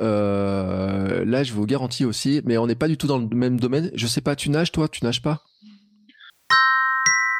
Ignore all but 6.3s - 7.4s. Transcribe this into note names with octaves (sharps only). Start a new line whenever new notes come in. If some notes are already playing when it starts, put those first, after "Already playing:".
C6 E6 G6 A#6
B6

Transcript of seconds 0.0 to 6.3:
Euh, là, je vous garantis aussi, mais on n'est pas du tout dans le même domaine. Je sais pas, tu nages toi, tu nages pas?